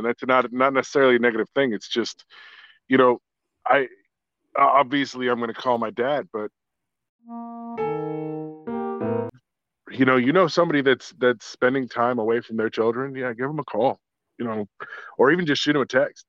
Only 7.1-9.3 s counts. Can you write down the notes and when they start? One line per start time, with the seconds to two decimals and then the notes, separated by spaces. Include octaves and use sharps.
7.22 A#3
7.78 D#3 A4 G#5
8.67 A#3 G4
9.01 A2 B3 A#4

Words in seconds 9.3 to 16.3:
you know, you know somebody that's that's spending time away from their children. Yeah, give them a call. You know, or even just shoot them a text.